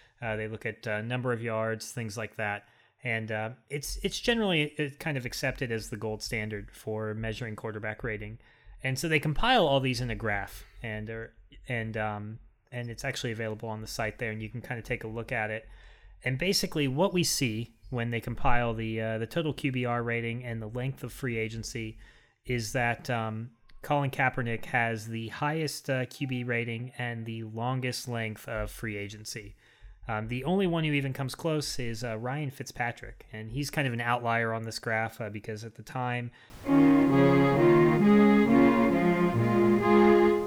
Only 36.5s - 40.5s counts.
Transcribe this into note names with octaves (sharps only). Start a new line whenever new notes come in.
D#3 C#4 F4
C#3 F3 C#4 G#4
D#3 A#3 F4
G#3 C#4 G#4
C#3 A#3 C#4 F4
F3 G#3 F4
A#2 G#3 F4
G#3 F4 G#4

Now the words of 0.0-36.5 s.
uh, they look at number of yards, things like that. And uh, it's it's generally uh, kind of accepted as the gold standard for measuring quarterback rating. And so they compile all these in a graph, and are and um, and it's actually available on the site there, and you can kind of take a look at it. And basically, what we see when they compile the uh, the total QBR rating and the length of free agency is that um, Colin Kaepernick has the highest uh, QB rating and the longest length of free agency. Um, the only one who even comes close is uh, Ryan Fitzpatrick, and he's kind of an outlier on this graph uh, because at the time